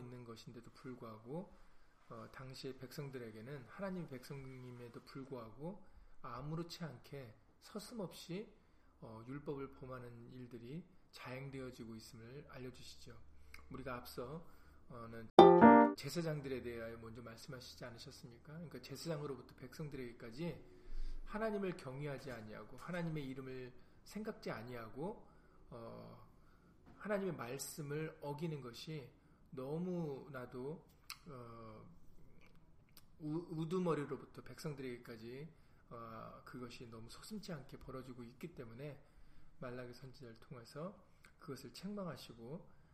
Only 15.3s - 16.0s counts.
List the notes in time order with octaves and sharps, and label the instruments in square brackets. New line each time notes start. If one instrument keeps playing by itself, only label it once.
[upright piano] F3 [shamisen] G4
[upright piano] A#3 D4